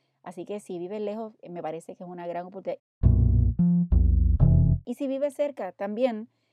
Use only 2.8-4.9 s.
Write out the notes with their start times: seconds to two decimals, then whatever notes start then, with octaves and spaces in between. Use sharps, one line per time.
3.03 B1 F#2 A#2
3.59 F3
3.92 A#1 E2
4.40 E1 F2 C3 E3